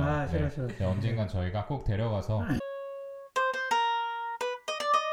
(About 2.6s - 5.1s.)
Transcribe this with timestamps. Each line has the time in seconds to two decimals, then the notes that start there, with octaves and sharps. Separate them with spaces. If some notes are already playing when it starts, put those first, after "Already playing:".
Already playing: C#5
3.36 C5
3.54 C5
3.71 A#4
4.41 B4
4.68 D#5
4.80 D5
4.94 D#5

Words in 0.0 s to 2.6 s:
아, 싫어, 네. 싫어. 네, 언젠간 저희가 꼭 데려가서